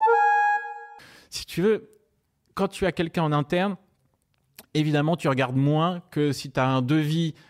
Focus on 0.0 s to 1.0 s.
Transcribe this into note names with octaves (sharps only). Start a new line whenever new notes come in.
A5
A#4
G#5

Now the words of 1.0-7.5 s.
si tu veux, quand tu as quelqu'un en interne, évidemment, tu regardes moins que si tu as un devis